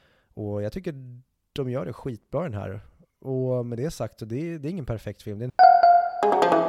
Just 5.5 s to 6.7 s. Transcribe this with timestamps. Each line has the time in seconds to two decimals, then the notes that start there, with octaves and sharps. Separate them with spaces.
5.59 F#5
5.63 F5
5.83 F5
6.23 G#3
6.32 F#3
6.42 F3
6.52 E3